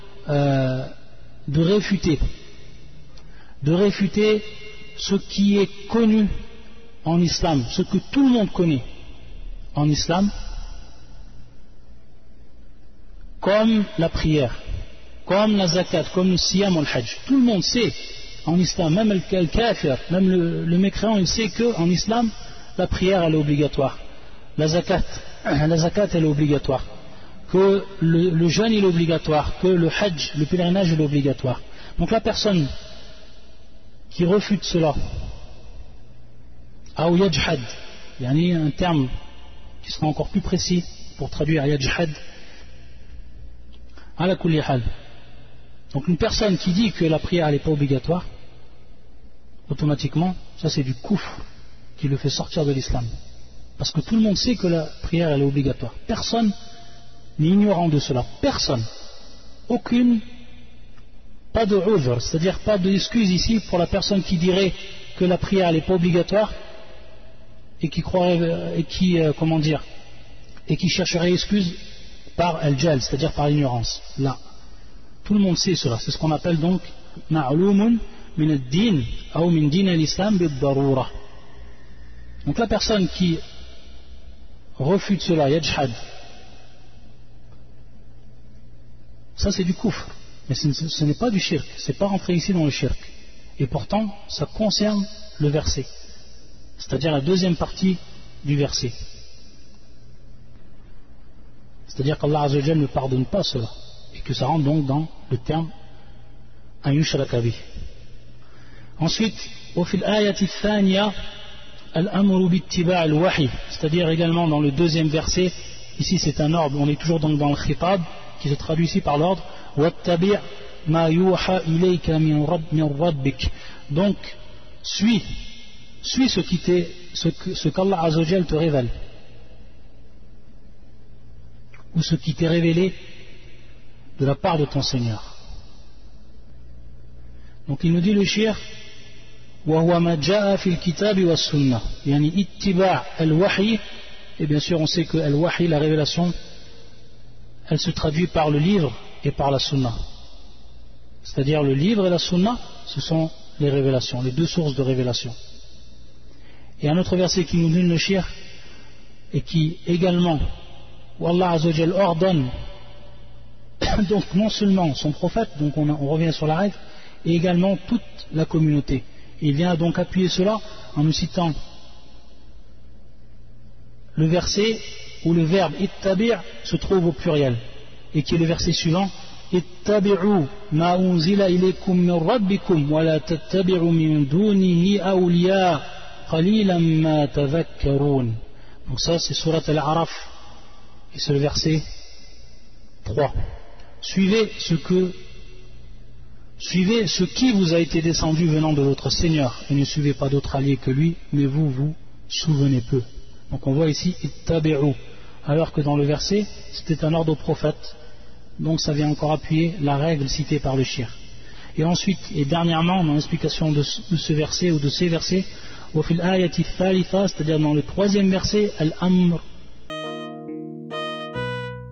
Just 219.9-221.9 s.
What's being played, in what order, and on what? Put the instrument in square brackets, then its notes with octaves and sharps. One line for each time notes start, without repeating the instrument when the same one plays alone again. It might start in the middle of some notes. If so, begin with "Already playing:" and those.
Already playing: [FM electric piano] D#3 [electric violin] D#5
[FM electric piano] A#3 F4
D#3
[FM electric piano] A#3 F4 [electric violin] D#5
[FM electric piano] B1 [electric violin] B4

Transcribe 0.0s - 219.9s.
euh, de réfuter, de réfuter ce qui est connu en islam, ce que tout le monde connaît en islam, comme la prière, comme la zakat, comme le siyam al hajj. Tout le monde sait en islam, même le kafir, même le, le mécréant, il sait qu'en islam, la prière elle est obligatoire, la zakat, la zakat elle est obligatoire, que le, jeûne est obligatoire, que le hajj, le pèlerinage est obligatoire. Donc la personne qui refute cela, ou yajhad, il y a un terme qui sera encore plus précis pour traduire yajhad, à la Donc une personne qui dit que la prière n'est pas obligatoire, automatiquement, ça c'est du kouf qui le fait sortir de l'islam. Parce que tout le monde sait que la prière est obligatoire. Personne n'est ignorant de cela. Personne. Aucune. Pas de ujr, c'est-à-dire pas d'excuse ici pour la personne qui dirait que la prière n'est pas obligatoire et qui croirait, euh, et qui, euh, comment dire, et qui chercherait excuse par al-jal, c'est-à-dire par l'ignorance. Là. Tout le monde sait cela. C'est ce qu'on appelle donc ma'lumun min ad-din ou din al-islam bid-darura. Donc la personne qui refute cela, yajhad, ça c'est du koufr, mais ce n'est pas du shirk, c'est pas rentré ici dans le shirk. Et pourtant, ça concerne le verset, c'est-à-dire la deuxième partie du verset. C'est-à-dire qu'Allah ne pardonne pas cela que ça rentre donc dans le terme ayushrakabi. Ensuite, c'est-à-dire également dans le deuxième verset, ici c'est un ordre, on est toujours donc dans le khitab, qui se traduit ici par l'ordre, donc, suis, suis ce qui ce qu'Allah te révèle. Ou ce qui t'est révélé de la part de ton Seigneur. Donc il nous dit le shir, وهو ما جاء في الكتاب والسنة يعني اتباع الوحي et bien sûr on sait que al-wahi la révélation elle se traduit par le livre et par la sunna c'est-à-dire le livre et la sunna ce sont les révélations les deux sources de révélation et un autre verset qui nous donne le shir et qui également où Allah Azzawajal ordonne donc non seulement son prophète donc on, revient sur la règle et également toute la communauté. Il vient donc appuyer cela en nous citant le verset où le verbe ittabi' se trouve au pluriel et qui est le verset suivant ma unzila ilaykum min rabbikum wa la min dunihi awliya qalilan ma tadhakkarun donc ça c'est surat al-araf et c'est le verset 3 suivez ce que qui vous a été descendu venant de votre Seigneur et ne suivez pas d'autre allié que lui, mais vous vous souvenez peu. Donc on voit ici alors que dans le verset c'était un ordre au prophète. Donc ça vient encore appuyer la règle citée par le shir. Et ensuite, et dernièrement, dans l'explication de ce verset ou de ces versets, c'est-à-dire dans le troisième verset, al-amr,